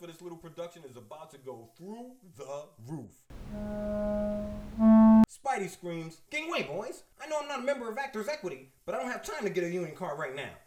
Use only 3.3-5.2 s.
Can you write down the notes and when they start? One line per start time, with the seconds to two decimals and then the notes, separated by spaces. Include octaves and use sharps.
3.44 G#3
4.75 A3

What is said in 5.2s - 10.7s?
Spidey screams, Gang way, boys! I know I'm not a member of Actors Equity, but I don't have time to get a union card right now.